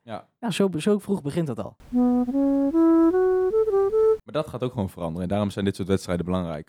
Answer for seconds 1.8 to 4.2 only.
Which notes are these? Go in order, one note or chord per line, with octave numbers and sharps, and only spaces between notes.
B3
B3
C#4
E4
F#4
A4
A4
G4
A4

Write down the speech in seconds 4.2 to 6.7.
Maar dat gaat ook gewoon veranderen. En daarom zijn dit soort wedstrijden belangrijk.